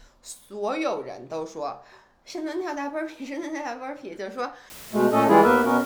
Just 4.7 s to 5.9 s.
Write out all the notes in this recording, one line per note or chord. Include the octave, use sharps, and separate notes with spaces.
B2 G#3 A3
A#2 A3 C#4 A4 D#5
E3 G3 G#3 E4 F4 G#4
D#2 A#3 B3 A#4 B4 E5
B2 B3 C#4 F#4 A#4